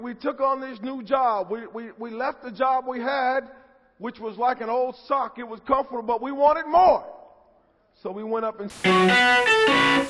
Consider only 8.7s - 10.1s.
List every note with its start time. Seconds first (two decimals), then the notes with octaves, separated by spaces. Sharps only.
8.85 F#3
9.10 B4 F#5
9.47 A4
9.68 C#4 B4